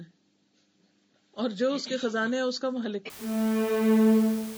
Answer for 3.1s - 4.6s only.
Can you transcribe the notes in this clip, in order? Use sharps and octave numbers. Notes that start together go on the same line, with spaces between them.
A3